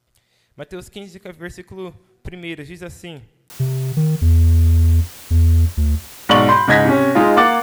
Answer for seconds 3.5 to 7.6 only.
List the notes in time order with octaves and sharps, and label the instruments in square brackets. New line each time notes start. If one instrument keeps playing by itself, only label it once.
[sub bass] C3
D#3
E2
E2
D2
[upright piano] B1 G#2 D5 C#6 F#7
B5 C6 G6
C#2 G#2 D#5 G#6 A#6 B6
C3 C#4
G#3 D#4 F4
A#3 F5 F#5 D6 A6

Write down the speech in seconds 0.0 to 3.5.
Mateus 15, versículo 1, diz assim: